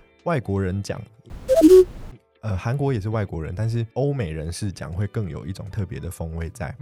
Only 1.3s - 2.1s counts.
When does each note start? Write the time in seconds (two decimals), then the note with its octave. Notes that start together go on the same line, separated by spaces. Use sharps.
1.49 C5
1.56 E5
1.62 D#4
1.69 F#4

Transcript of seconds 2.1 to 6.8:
呃，韩国也是外国人，但是欧美人士讲会更有一种特别的风味在。